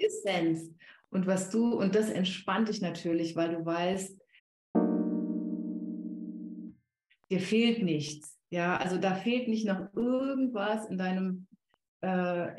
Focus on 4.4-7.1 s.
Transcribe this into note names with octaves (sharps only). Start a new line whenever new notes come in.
F#3 A3 A#3 D4 D#4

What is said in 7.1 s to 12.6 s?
dir fehlt nichts. Ja, also da fehlt nicht noch irgendwas in deinem, äh,